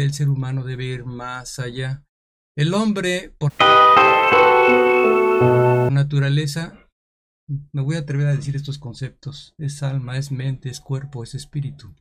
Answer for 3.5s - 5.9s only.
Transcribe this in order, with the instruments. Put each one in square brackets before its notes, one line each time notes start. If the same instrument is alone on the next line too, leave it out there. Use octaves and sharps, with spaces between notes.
[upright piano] G4 [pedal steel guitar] B4 D#5
[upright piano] G4 [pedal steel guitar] A4 C5
[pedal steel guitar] F#4 A4 [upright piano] B4
[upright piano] B3
A3
B2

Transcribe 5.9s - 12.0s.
naturaleza, me voy a atrever a decir estos conceptos. Es alma, es mente, es cuerpo, es espíritu.